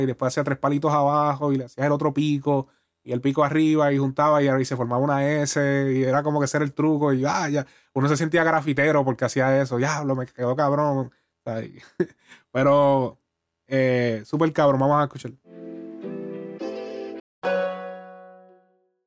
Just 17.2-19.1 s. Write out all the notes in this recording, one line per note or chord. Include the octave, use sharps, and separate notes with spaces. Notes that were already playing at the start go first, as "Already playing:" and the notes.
F#3 B4 C#5